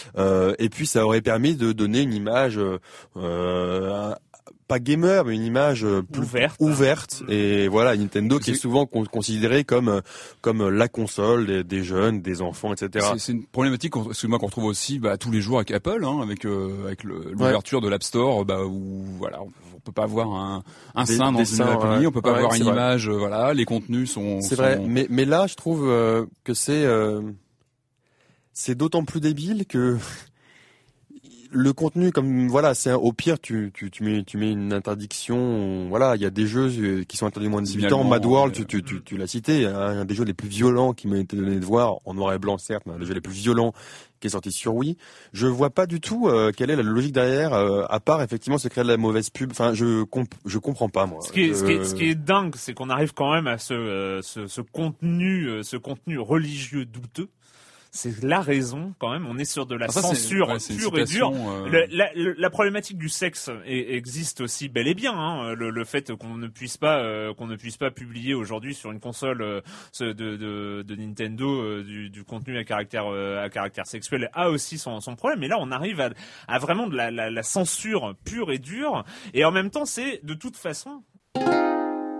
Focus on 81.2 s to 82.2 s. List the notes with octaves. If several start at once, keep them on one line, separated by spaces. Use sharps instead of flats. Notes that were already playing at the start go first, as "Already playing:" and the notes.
C4
G#4
F4
D#4